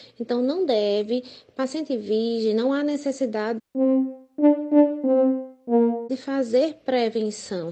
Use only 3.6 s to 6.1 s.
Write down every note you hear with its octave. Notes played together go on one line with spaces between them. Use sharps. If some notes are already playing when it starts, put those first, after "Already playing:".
C4
D4
D4
C4
A#3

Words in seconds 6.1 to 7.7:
de fazer prevenção.